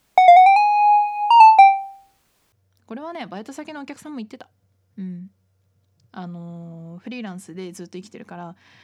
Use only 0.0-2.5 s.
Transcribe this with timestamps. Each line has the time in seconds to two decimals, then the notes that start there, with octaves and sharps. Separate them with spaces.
0.18 F#5
0.28 F5
0.36 F#5
0.46 G5
0.56 G#5
1.30 A#5
1.40 A5
1.59 G5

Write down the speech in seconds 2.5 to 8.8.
これはねバイト先のお客さんも言ってた。うん。あのフリーランスでずっと生きてるから